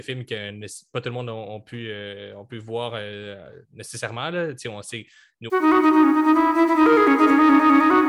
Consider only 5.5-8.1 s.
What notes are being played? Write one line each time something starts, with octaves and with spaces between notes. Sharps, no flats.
F#4
D#4
F#4
D#4
D#4
C#4
D#4
D#4
E4
E4
E4
D#4
A#4
G#4
C#4
D#4
C#4
D#4
C#4
D#4
C#4
D#4
F#4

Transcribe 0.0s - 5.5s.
films que pas tout le monde a, pu, ont pu voir nécessairement. Là. On sait, nous,